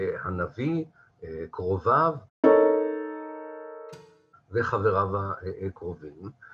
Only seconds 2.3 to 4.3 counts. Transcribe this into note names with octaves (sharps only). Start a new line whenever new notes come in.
D#4 A4 A#4 C#5